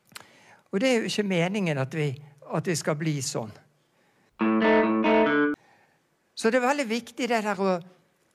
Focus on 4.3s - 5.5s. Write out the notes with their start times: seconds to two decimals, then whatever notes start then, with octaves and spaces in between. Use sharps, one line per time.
4.41 A2
4.62 A3 D#4
4.83 A2
5.04 A3 D#4
5.26 D3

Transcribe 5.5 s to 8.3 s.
Så det er veldig viktig det der å